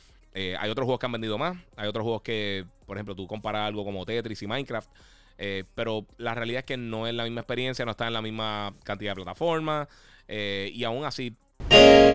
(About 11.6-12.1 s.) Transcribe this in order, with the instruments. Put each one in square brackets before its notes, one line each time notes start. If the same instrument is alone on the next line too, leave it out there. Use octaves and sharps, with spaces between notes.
[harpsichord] A#2 G#3 C#4 A#5